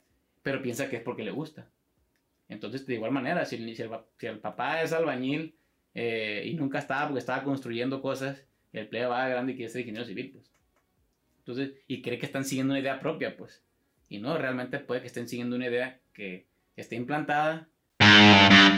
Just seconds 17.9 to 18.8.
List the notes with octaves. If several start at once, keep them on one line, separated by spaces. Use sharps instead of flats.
G#2
G2
G2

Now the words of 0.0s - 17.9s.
Pero piensa que es porque le gusta. Entonces, de igual manera, si, si, el, si el papá es albañil eh, y nunca estaba porque estaba construyendo cosas y el plebe va grande y quiere ser ingeniero civil, pues. Entonces, y cree que están siguiendo una idea propia, pues. Y no, realmente puede que estén siguiendo una idea que esté implantada